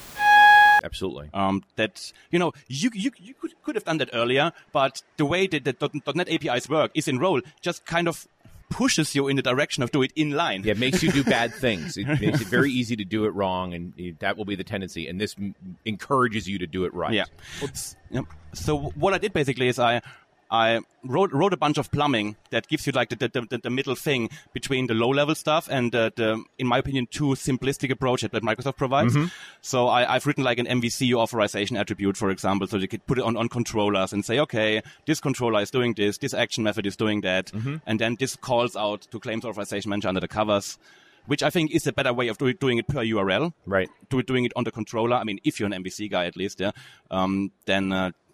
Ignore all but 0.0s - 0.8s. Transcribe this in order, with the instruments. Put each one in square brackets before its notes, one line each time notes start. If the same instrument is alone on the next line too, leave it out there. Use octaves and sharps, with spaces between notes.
[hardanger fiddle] G#5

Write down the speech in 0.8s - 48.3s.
Absolutely. Um, that you know you you you could could have done that earlier, but the way that the .NET APIs work is in role just kind of pushes you in the direction of do it in line. Yeah, it makes you do bad things. It makes it very easy to do it wrong, and that will be the tendency. And this m- encourages you to do it right. Yeah. Yep. So what I did basically is I I wrote wrote a bunch of plumbing that gives you like the the, the, the middle thing between the low level stuff and the, the in my opinion too simplistic approach that, that Microsoft provides. Mm-hmm. So I, have written like an MVC authorization attribute, for example, so you could put it on, on controllers and say, okay, this controller is doing this, this action method is doing that, mm-hmm. and then this calls out to claims authorization manager under the covers which I think is a better way of do, doing it per URL. Right. Do, doing it on the controller. I mean, if you're an MVC guy at least, yeah, um, then uh,